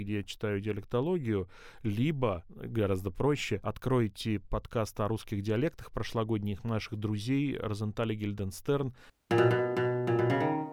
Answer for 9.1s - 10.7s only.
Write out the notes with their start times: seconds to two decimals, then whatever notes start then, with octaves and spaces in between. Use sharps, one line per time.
9.31 A#2
9.38 B2
9.51 B2
9.77 B2
10.07 A#2
10.19 B2
10.30 C#3
10.40 D#3